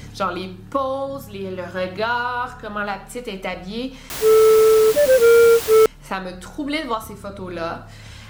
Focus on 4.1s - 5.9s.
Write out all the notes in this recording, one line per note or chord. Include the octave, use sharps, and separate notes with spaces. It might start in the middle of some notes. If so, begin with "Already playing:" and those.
A4
D5
C5
A#4
A4